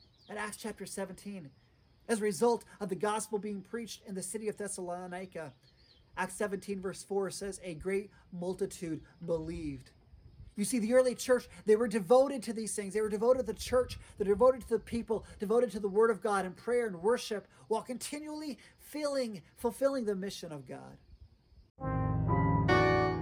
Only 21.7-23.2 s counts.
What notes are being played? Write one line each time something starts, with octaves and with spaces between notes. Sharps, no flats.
A1 F2 D#3 C4
C#3 F3 G3 B5
E2 D3 F#4 D5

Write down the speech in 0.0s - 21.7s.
At Acts chapter 17, as a result of the gospel being preached in the city of Thessalonica, Acts 17, verse 4 says, A great multitude believed. You see, the early church, they were devoted to these things. They were devoted to the church, they're devoted to the people, devoted to the word of God and prayer and worship, while continually feeling, fulfilling the mission of God.